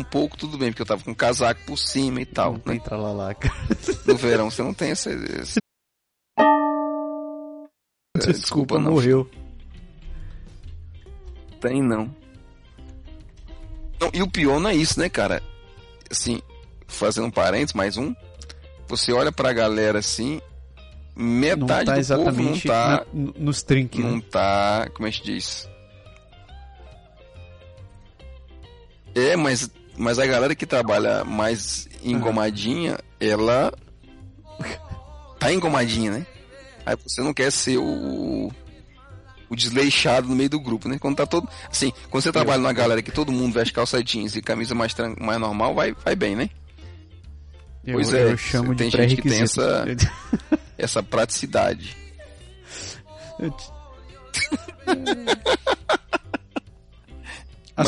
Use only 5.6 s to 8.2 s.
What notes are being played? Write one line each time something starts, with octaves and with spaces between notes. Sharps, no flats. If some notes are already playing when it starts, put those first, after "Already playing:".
D4 D#5 A5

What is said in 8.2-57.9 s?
desculpa, desculpa, não. morreu. Tem não. não. E o pior não é isso, né, cara? Assim, fazendo um parênteses, mais um, você olha pra galera assim, metade não tá do povo não tá... Na, nos trinques, Não né? tá, como é que diz? É, mas, mas a galera que trabalha mais engomadinha, ela tá engomadinha, né? Aí você não quer ser o, o desleixado no meio do grupo, né? Quando tá todo. Assim, quando você trabalha numa galera que todo mundo veste calça jeans e camisa mais, tran... mais normal, vai, vai bem, né? Eu, pois é, eu chamo tem de gente que tem essa, essa praticidade. Mas